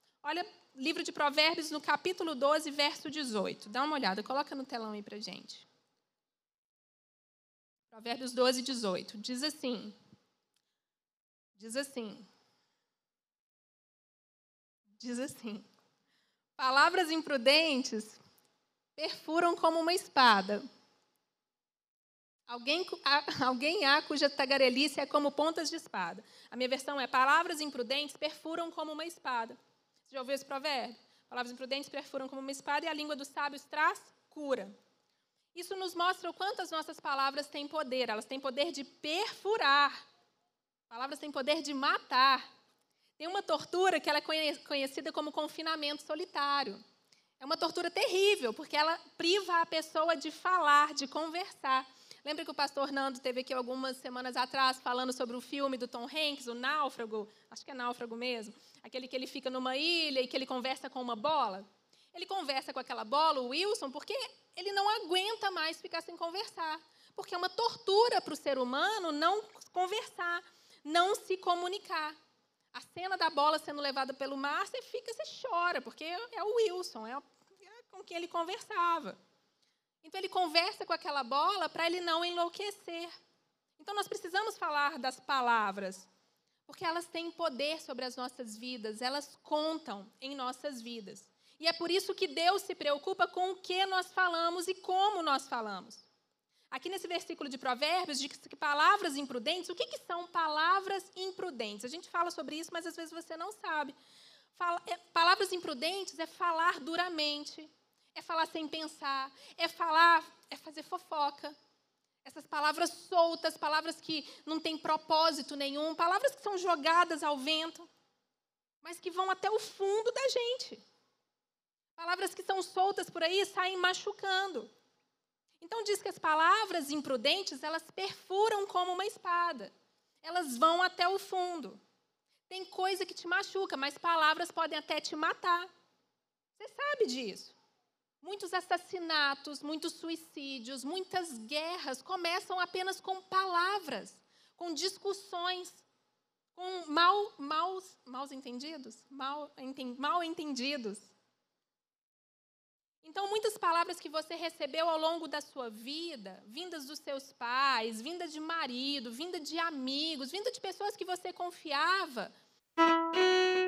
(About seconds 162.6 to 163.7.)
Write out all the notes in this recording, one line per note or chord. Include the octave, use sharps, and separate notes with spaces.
E4
F#4